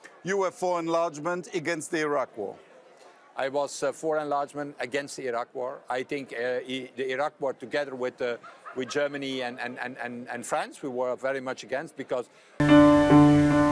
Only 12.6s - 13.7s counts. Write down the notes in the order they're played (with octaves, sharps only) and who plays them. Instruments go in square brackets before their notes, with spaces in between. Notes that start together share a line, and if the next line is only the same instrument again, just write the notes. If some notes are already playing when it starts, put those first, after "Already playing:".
Already playing: [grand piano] D3 D5
D4
D3
D4